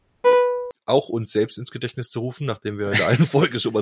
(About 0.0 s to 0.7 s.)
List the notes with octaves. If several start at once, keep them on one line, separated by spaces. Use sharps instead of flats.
B4